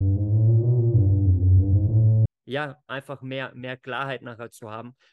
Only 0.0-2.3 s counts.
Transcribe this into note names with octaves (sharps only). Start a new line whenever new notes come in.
G2
G#2
A2
A#2
B2
A#2
G2
G2
F2
F#2
G2
G#2
A2